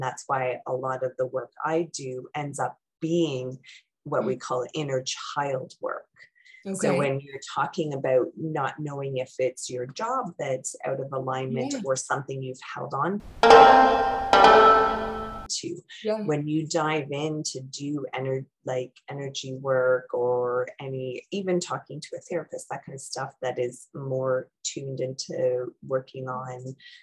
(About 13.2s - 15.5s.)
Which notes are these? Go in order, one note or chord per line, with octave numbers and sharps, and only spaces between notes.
A#3
C4
G3
A3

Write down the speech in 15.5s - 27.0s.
to, yeah. when you dive in to do ener- like energy work or any even talking to a therapist, that kind of stuff that is more tuned into working on